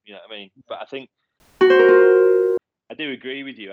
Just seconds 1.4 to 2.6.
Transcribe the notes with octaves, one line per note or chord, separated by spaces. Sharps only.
F#4
C5
A#4
F4